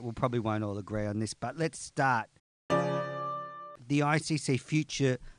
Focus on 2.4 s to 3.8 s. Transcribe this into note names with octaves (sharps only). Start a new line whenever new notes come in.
C#3 F3 D5